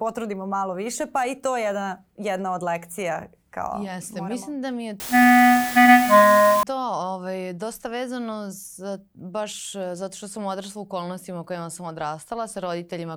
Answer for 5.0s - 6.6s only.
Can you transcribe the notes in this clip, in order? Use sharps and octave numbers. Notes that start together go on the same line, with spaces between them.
B3
B3
B3
G#3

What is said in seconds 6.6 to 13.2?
to ovaj, dosta vezano za, baš zato što sam odrasla u okolnostima u kojima sam odrastala sa roditeljima